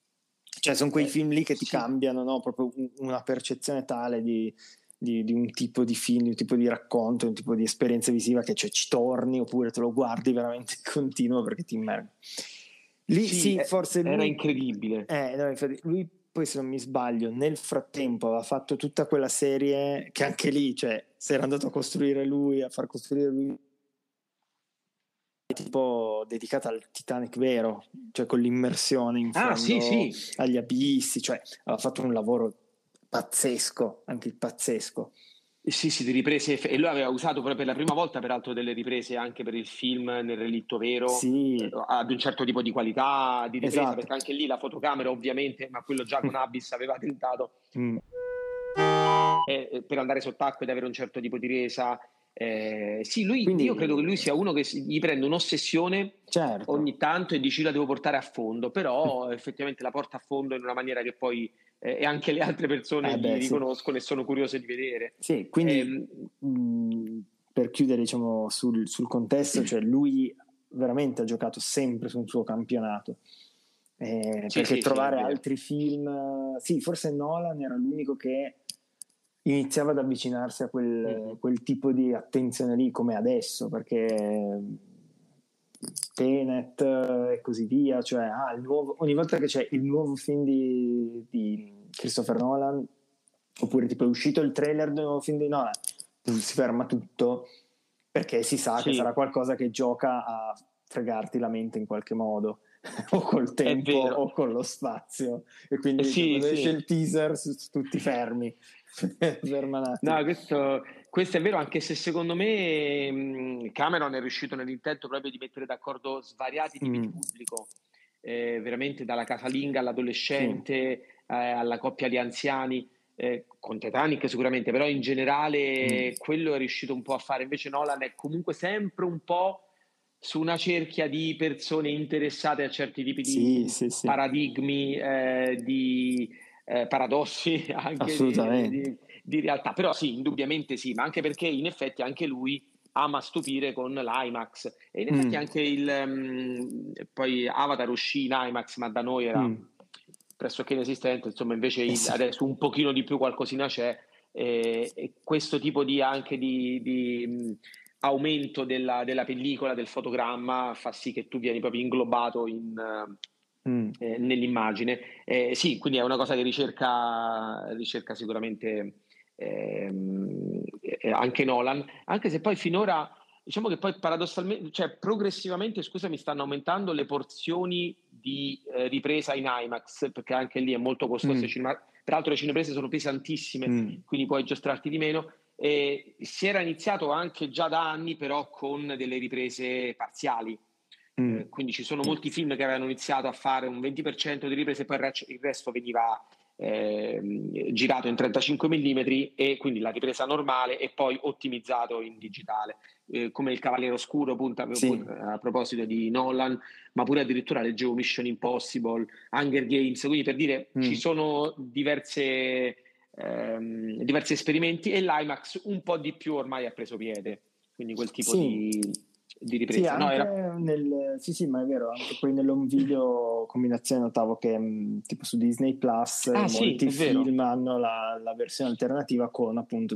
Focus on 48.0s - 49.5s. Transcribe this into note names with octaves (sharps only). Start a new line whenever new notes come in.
B4
D#3 G4 G#5
B5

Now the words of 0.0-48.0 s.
cioè sono quei eh, film lì che ti cambiano no? proprio una percezione tale di, di, di, un tipo di film, di un tipo di racconto, un tipo di esperienza visiva che cioè, ci torni oppure te lo guardi veramente continuo perché ti immergi. Lì sì, sì forse lui, era incredibile. Eh, no, infatti, lui poi se non mi sbaglio nel frattempo aveva fatto tutta quella serie che anche lì, cioè, si era andato a costruire lui, a far costruire lui tipo dedicata al Titanic vero, cioè con l'immersione in ah, sì, sì. agli abissi, cioè aveva fatto un lavoro pazzesco, anche il pazzesco. Sì, sì, di riprese, e lui aveva usato per la prima volta peraltro delle riprese anche per il film nel relitto vero, sì. Eh, ad un certo tipo di qualità di ripresa, esatto. perché anche lì la fotocamera ovviamente, ma quello già con Abyss aveva tentato, mm.